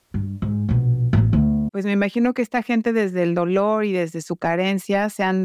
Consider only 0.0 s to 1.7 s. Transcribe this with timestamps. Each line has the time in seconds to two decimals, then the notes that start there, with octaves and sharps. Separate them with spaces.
0.14 G2
0.42 G#2
0.69 A#1 B2
1.13 A1 B3
1.33 D2 B3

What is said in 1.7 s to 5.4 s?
Pues me imagino que esta gente desde el dolor y desde su carencia se han